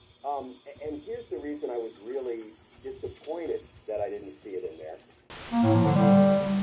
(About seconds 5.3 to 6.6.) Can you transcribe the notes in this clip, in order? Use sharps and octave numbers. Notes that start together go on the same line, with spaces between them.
A#3
A2
F3
D3
G3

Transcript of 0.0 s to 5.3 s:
um, and here's the reason I was really disappointed that I didn't see it in there.